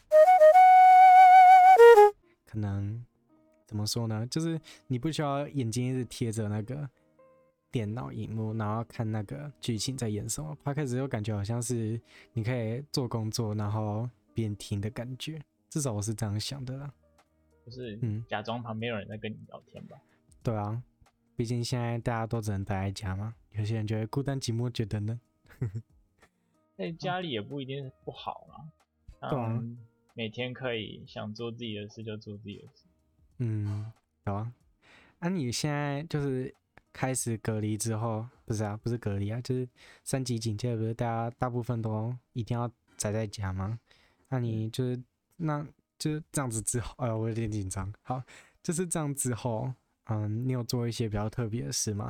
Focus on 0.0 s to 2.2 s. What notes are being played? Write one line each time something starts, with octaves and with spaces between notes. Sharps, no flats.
D#5
F#5
D#5
F#5
A#4
G#4